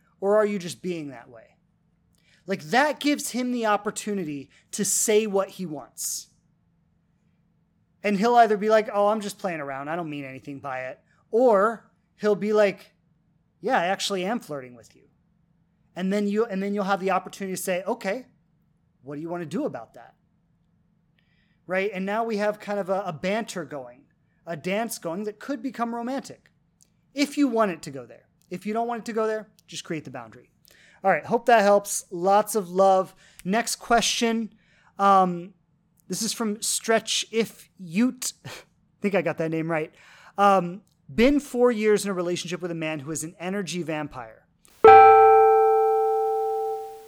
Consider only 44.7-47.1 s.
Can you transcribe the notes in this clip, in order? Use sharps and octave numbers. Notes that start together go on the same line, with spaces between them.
A4 G5